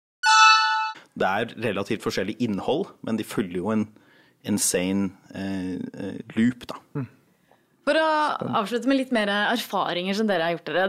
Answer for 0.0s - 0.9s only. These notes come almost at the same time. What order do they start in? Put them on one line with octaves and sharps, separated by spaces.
F#6 A5 E6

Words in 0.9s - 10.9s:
Det er relativt forskjellig innhold, men de følger jo en insane eh, eh, loop, da. For å avslutte med litt mer erfaringer som dere har gjort dere.